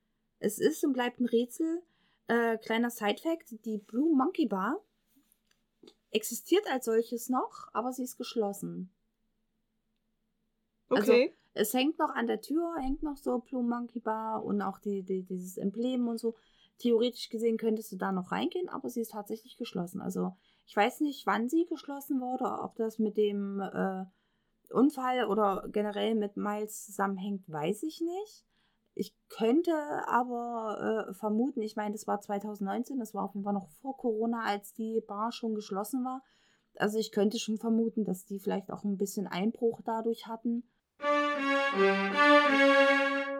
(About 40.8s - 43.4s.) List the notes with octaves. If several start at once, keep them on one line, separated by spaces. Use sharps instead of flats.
D4 D5
C#4 C#5
G3 G4
D4 D5
C#4 C#5